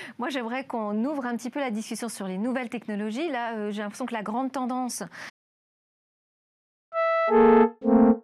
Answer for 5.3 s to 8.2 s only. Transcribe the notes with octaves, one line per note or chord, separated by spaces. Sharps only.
E5
A#3 G#4 A4
A3 A#3 C4